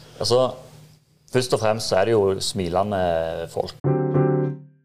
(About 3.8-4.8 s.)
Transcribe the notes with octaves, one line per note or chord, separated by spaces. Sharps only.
D3 F#3 C4 G4
D3 F#3 C4 G4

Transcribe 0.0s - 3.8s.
Altså, Først og fremst så er det jo smilende folk.